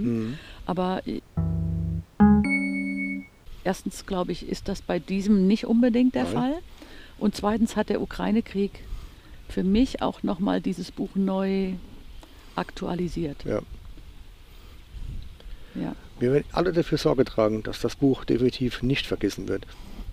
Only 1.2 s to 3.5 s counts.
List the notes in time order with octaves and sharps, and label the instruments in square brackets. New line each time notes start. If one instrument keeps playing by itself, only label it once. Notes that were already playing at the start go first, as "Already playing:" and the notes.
[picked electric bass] C2 F#2 E3
[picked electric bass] D#2 D3 G3 [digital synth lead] G#3
[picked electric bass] G3 C#4 [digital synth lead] C#7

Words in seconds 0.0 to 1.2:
Mhm. Aber